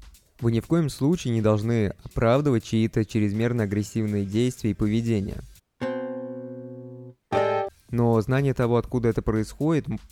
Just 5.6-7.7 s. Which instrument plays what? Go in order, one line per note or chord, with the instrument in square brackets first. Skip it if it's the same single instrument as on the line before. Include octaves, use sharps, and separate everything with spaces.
[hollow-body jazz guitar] B2 C4
[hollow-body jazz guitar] A2 G#3 [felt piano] G4 D5 [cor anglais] A4 [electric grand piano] D#5 G5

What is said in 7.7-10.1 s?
Но знание того, откуда это происходит,